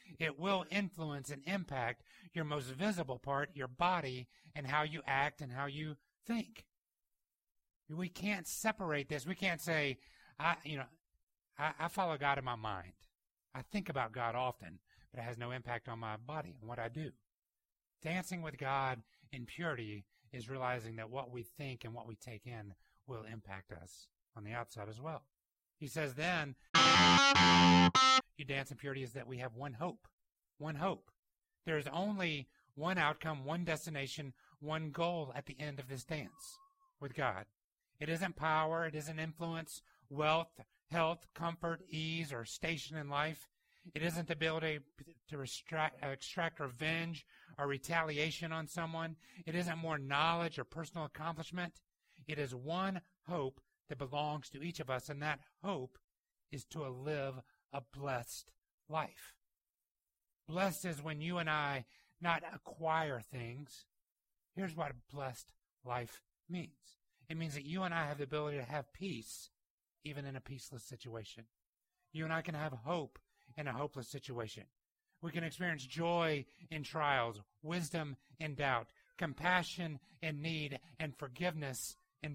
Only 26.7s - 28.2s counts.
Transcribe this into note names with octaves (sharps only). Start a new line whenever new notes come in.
E3 C4
F2
C#4
F2
C4